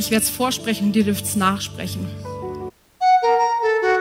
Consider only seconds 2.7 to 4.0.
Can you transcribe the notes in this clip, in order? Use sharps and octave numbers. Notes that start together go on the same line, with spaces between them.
F#5
A#4
A#5
A4
F#4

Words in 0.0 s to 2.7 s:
Ich werde es vorsprechen und ihr dürft es nachsprechen.